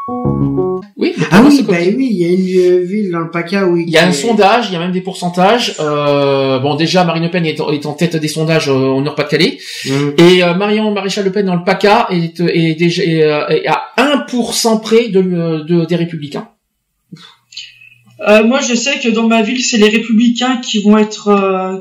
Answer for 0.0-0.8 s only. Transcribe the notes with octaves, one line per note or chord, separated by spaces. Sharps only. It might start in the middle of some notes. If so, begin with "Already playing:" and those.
Already playing: C#6
B3
C#2
C#3
F#3